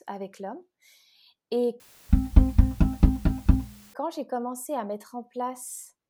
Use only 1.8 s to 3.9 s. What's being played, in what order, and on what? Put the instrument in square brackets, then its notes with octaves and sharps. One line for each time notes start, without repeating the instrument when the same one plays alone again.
[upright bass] C4
C4
C4
C4
C4
C4
C4